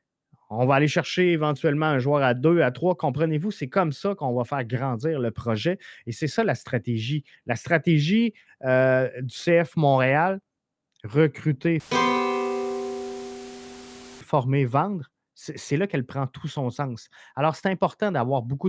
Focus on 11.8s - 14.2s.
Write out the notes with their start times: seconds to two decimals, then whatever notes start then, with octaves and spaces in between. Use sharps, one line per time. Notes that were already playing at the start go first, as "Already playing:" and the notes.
11.91 B3 G4 C5